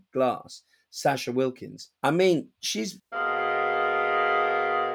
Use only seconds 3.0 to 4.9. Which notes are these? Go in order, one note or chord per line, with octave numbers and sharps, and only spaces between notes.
B2 G#3 A#3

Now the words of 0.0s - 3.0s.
glass. Sasha Wilkins. I mean, she's